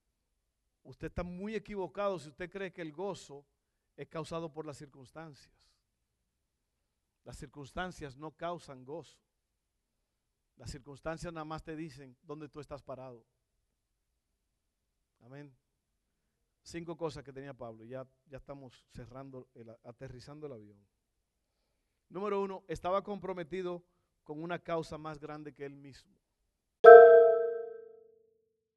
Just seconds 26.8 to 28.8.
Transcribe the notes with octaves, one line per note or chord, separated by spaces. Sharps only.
A4 A#4 E5 F5 E6 G6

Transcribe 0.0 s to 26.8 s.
Usted está muy equivocado si usted cree que el gozo es causado por las circunstancias. Las circunstancias no causan gozo. Las circunstancias nada más te dicen dónde tú estás parado. Amén. Cinco cosas que tenía Pablo. Ya, ya estamos cerrando, aterrizando el avión. Número uno, estaba comprometido con una causa más grande que él mismo.